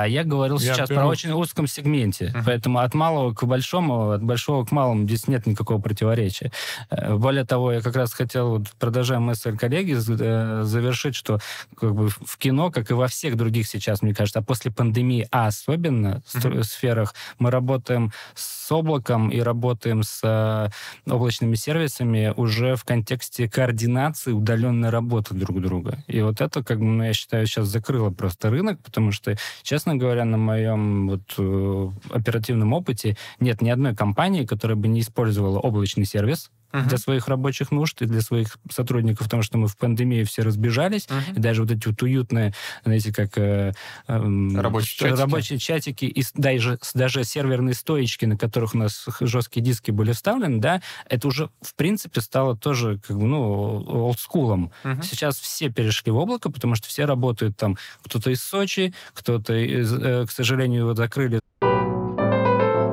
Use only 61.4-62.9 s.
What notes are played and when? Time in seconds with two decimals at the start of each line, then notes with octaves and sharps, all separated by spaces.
61.62 B1 A2 F#3 B3 G4 B4
62.17 A2 G3 C4 D5
62.32 C5
62.45 B4
62.59 A4 C5
62.74 A2 F#3 C4 E4